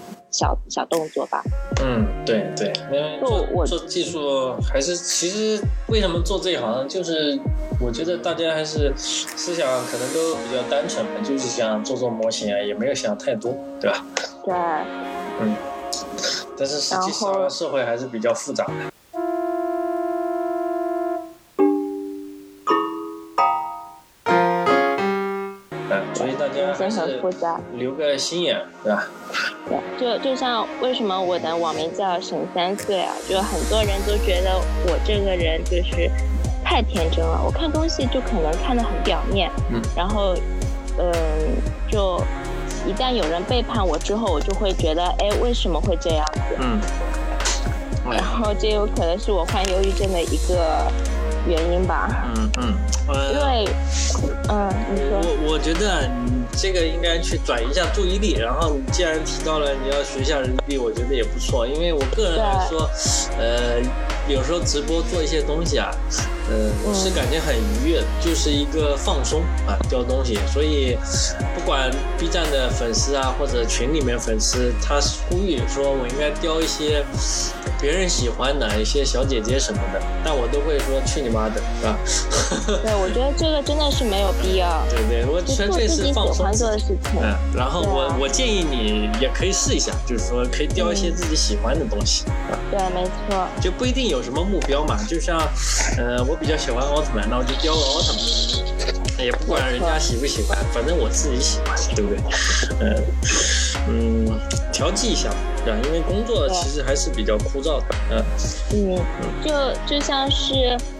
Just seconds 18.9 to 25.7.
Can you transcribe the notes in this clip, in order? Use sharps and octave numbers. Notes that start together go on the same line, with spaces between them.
E4 F4
D4 G4
E4 G#4 B5 C#6 D#6
F5 G5 A#5 B5 D#6
F3 F4 A#4
C#4 F4 G#4
G3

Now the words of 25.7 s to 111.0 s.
嗯，所以大家还是复杂。留个心眼，对吧？对，就就像为什么我的网名叫沈三岁啊，就很多人都觉得我这个人就是太天真了，我看东西就可能看得很表面，嗯，然后，嗯，就一旦有人背叛我之后，我就会觉得，哎，为什么会这样子？嗯，然后这有可能是我患忧郁症的一个原因吧，嗯嗯，呃因为，嗯，你说，我我觉得你这个应该去转移一下注意力，然后你既然提到了你要学一下人民币，我觉得也不错，因为我个人来说，呃，有时候直播做一些东西啊，呃，嗯是感觉很愉悦，就是一个放松啊，丢东西，所以 不管 B 站的粉丝啊，或者群里面粉丝，他 呼吁说我应该雕一些别人喜欢哪一些小姐姐什么的，但我都会说去你妈的，是吧？对，我觉得这个真的是没有必要。对对，我纯粹是放松做的事情。嗯，然后我我建议你也可以试一下，就是说可以雕一些自己喜欢的东西啊。对，没错。就不一定有什么目标嘛，就像，呃，我比较喜欢奥特曼，那我就雕个奥特曼，也不管人家喜不喜欢，反正我自己喜欢，对不对？嗯嗯，调剂一下。对吧，因为工作其实还是比较枯燥的，嗯。嗯，就就像是，